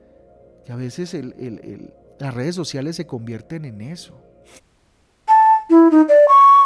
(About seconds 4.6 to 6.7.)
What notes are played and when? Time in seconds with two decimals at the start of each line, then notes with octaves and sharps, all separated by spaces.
5.28 A5
5.70 E4
5.91 D#4
6.09 D5
6.28 C#6